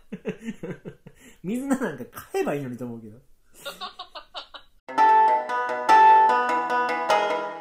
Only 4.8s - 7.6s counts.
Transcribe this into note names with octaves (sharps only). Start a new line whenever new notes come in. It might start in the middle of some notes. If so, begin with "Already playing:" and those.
C3
G4 A4
A3
B2
B3
B2
F#3 G4 A4
B2
B3
E3
B3
E3
G#3 G#4 A#4
E3